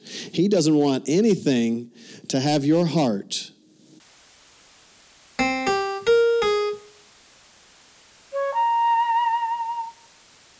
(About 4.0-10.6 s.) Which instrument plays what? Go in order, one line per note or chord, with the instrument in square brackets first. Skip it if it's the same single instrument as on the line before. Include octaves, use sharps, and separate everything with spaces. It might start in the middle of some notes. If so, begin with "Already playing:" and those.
[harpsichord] C4
G4
A#4
G#4
[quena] C#5
A#5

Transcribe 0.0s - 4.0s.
He doesn't want anything to have your heart